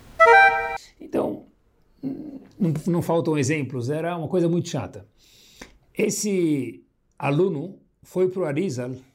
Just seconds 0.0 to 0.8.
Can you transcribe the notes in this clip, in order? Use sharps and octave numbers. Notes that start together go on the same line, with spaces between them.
E5
A#4
G5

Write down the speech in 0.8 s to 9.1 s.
Então, não, não faltam exemplos, era uma coisa muito chata. Esse aluno foi para o Arizal,